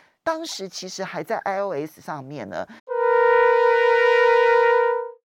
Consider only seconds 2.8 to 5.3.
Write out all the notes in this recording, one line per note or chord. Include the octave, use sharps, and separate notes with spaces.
A#4 B4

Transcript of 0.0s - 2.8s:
当时其实还在 iOS 上面呢，